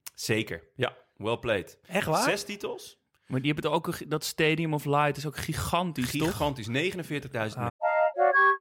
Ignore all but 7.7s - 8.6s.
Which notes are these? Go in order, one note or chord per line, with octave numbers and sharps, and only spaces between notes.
D#5 F5 A5 A#5
F#4 C#5 D5 F5
G4 C#6 G#6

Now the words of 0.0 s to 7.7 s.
Zeker. Ja, well played. Echt waar? Zes titels. Maar die hebben het ook, dat Stadium of Light is ook gigantisch, toch? Gigantisch, 49.000 Ah.